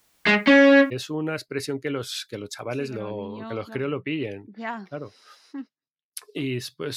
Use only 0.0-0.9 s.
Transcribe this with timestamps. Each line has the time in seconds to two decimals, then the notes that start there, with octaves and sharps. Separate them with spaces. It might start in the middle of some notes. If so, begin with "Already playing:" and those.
0.26 G#3
0.47 C#4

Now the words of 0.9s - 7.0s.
es una expresión que los, que los chavales, lo, que los críos lo pillen. Claro. Y pues